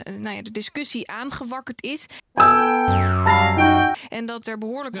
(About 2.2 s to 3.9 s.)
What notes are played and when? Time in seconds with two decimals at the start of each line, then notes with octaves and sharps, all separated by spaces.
2.37 B3 A4 G5 G#5 E6
2.88 F#2
3.26 G3 F5 A5 B5 A#6
3.57 D#4 F#4 G5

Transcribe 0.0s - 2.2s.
nou ja, de discussie aangewakkerd is.